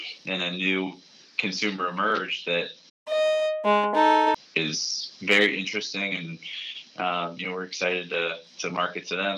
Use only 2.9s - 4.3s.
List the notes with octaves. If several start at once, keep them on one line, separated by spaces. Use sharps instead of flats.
D#5
G#3
D#4 A4